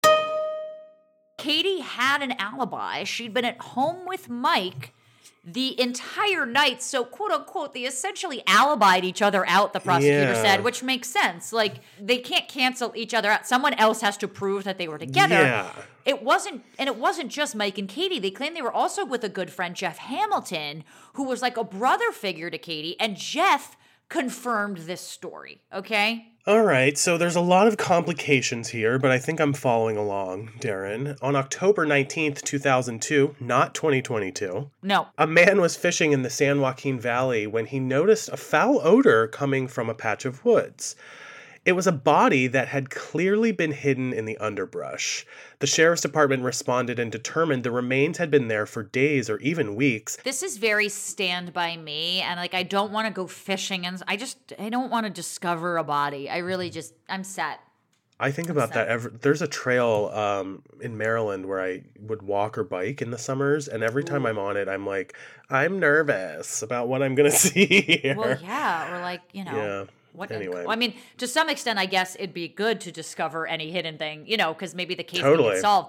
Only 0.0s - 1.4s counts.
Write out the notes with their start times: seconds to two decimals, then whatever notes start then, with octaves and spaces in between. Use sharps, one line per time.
0.04 D#5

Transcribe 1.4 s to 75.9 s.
Katie had an alibi. She'd been at home with Mike the entire night. So, quote unquote, they essentially alibied each other out, the prosecutor Yeah. said, which makes sense. Like, they can't cancel each other out. Someone else has to prove that they were together. Yeah. It wasn't, and it wasn't just Mike and Katie. They claimed they were also with a good friend, Jeff Hamilton, who was like a brother figure to Katie. And Jeff confirmed this story. Okay. All right, so there's a lot of complications here, but I think I'm following along, Darren. On October 19th, 2002, not 2022, No. a man was fishing in the San Joaquin Valley when he noticed a foul odor coming from a patch of woods. It was a body that had clearly been hidden in the underbrush. The sheriff's department responded and determined the remains had been there for days or even weeks. this is very stand by me and like i don't want to go fishing and i just i don't want to discover a body i really just i'm set I think about that. Every, there's a trail um, in Maryland where I would walk or bike in the summers, and every time I'm on it, I'm like, I'm nervous about what I'm gonna see here. well yeah or like you know Yeah. What Anyway. well, I mean, to some extent, I guess it'd be good to discover any hidden thing, you know, because maybe the case can Totally. get solved.